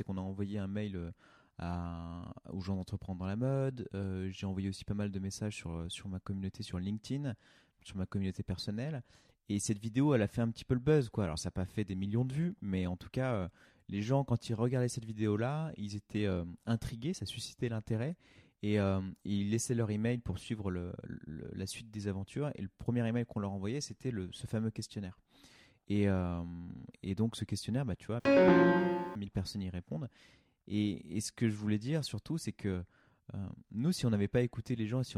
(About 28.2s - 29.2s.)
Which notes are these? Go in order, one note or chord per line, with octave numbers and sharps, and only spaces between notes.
C#4
F#3
F3